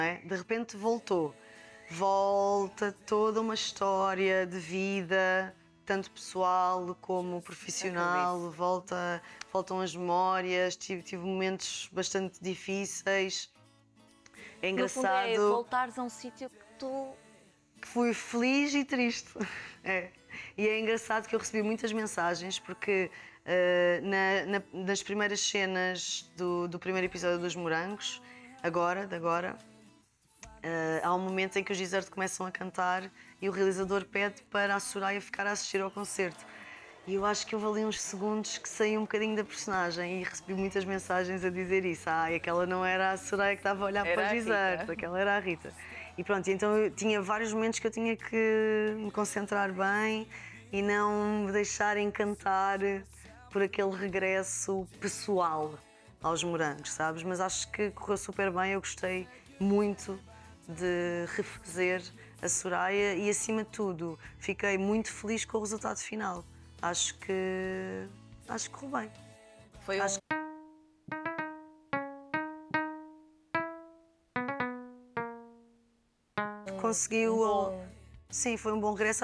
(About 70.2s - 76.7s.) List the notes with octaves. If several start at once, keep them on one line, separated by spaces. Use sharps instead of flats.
D#4
D#4
E4
D#4
C#4
D#4
D#4
E4
B3
C#4
B3
A#3
G#3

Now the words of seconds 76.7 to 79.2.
um, que conseguiu. um bom- Sim, foi um bom regresso.